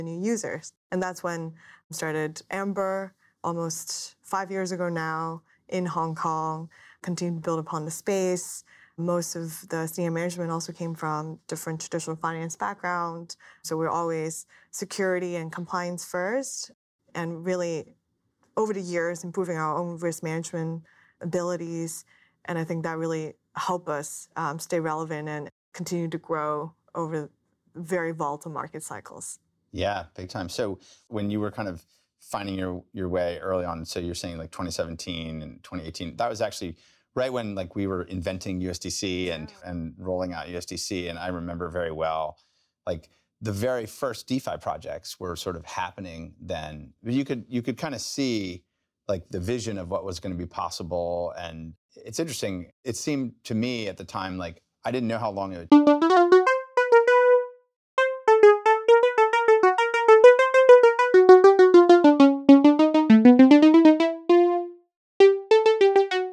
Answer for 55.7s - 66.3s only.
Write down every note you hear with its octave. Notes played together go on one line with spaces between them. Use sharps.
D4
D4
E4
F#4
F4
F#4
C5
B4
A#4
B4
C5
A4
G#4
A4
A#4
B4
A4
A#4
A4
F#4
A#4
A#4
A4
B4
C5
C5
B4
A#4
B4
F#4
F#4
G4
F#4
F4
F4
D4
C#4
C#4
D4
D#4
D#4
A3
B3
C4
D4
D#4
E4
D#4
E4
F4
G4
A4
A4
G4
G4
F#4